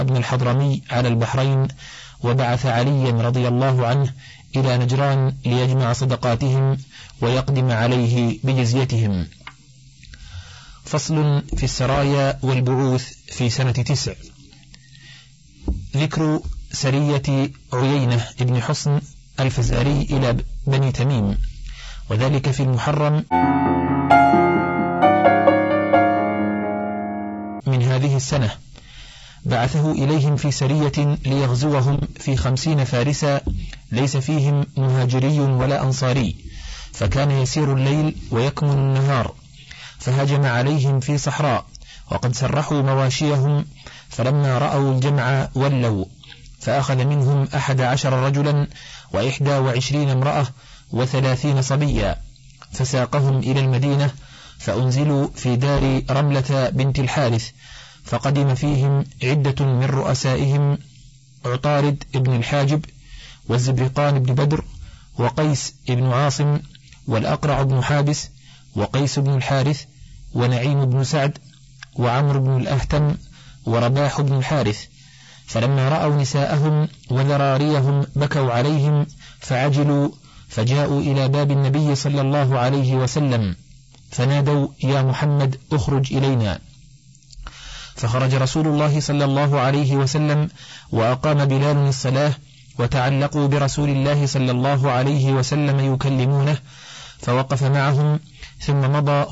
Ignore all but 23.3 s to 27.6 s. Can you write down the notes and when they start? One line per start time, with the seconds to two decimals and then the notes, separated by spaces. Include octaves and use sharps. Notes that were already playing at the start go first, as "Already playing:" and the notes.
Already playing: F2 F#5 A5
23.42 C#3
23.66 F2
23.88 C#3
24.10 C#3 F5 G#5
24.33 F3
24.56 F3
24.79 F3
25.02 G#2 D5 F#5
25.24 G#2 C#5 F5
25.47 G#2 C#5
25.70 G#2 D5
25.93 G#2 C#5 F5
26.16 G#3
26.39 G#2
26.62 G#3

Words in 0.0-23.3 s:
بن الحضرمي على البحرين وبعث عليا رضي الله عنه إلى نجران ليجمع صدقاتهم ويقدم عليه بجزيتهم. فصل في السرايا والبعوث في سنة تسع. ذكر سرية عيينة بن حصن الفزاري إلى بني تميم. وذلك في المحرم